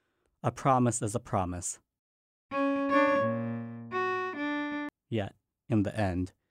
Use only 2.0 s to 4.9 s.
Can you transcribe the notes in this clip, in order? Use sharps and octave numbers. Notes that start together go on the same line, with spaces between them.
C#4
D4 C#5
A#2
F#4
D4